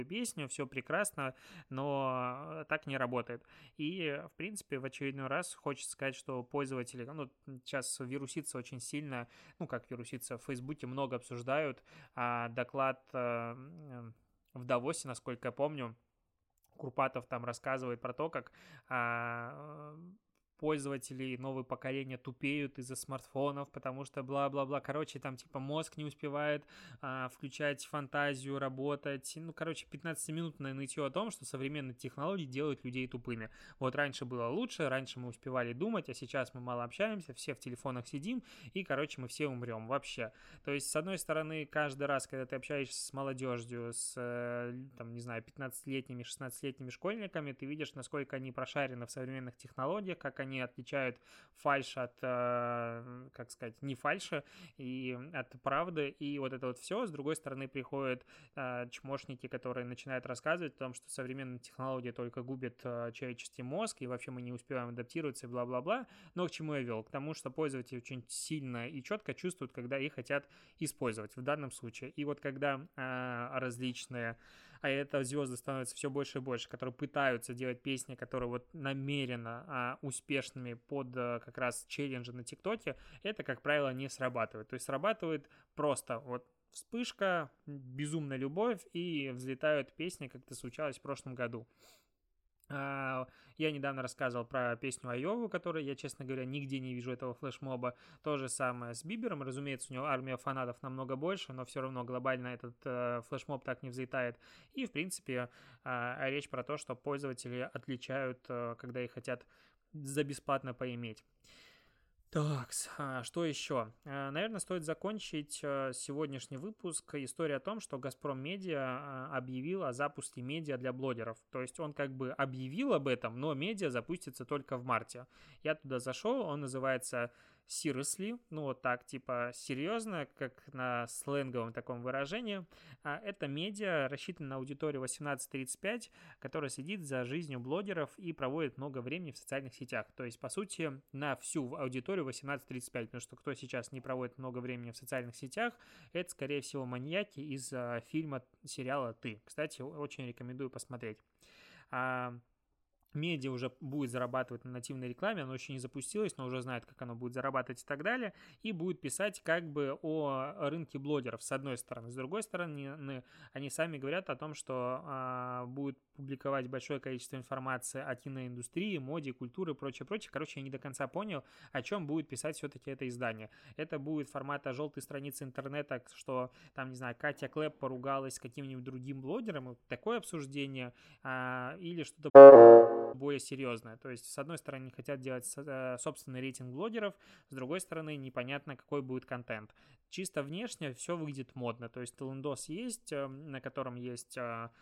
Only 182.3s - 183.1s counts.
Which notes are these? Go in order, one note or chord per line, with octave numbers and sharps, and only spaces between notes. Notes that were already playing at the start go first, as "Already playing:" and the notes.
C#3
C#3
A#2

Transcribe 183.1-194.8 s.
более серьезное. То есть, с одной стороны, хотят делать э, собственный рейтинг блогеров, с другой стороны, непонятно, какой будет контент. Чисто внешне все выглядит модно. То есть, Телендос есть, э, на котором есть э,